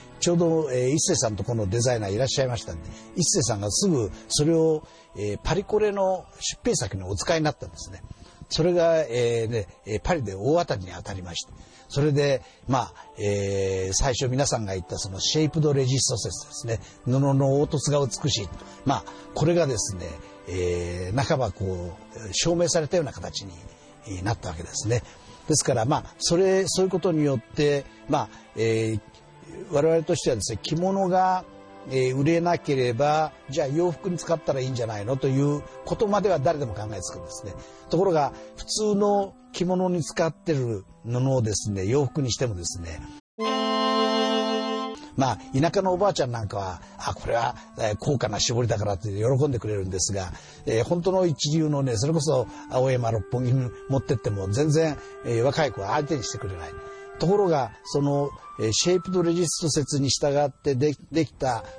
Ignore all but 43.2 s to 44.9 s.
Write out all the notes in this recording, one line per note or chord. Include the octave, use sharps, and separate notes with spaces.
A3 C4 C6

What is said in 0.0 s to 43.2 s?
ちょうど、えー、一世さんとこのデザイナーいらっしゃいましたんで一世さんがすぐそれを、えー、パリコレの出品作にお使いになったんですね。それが、えーね、パリで大当たりに当たりまして。それで、まあ、えー、最初皆さんが言ったそのシェイプドレジスト説ですね。布の凹凸が美しい。まあ、これがですね、えー、半ばこう、証明されたような形になったわけですね。ですから、まあ、それ、そういうことによって、まあ、えー、我々としてはですね、着物が、え、売れなければじゃあ洋服に使ったらいいんじゃないのということまでは誰でも考えつくんですね。ところが普通の着物に使ってる布をですね洋服にしてもですね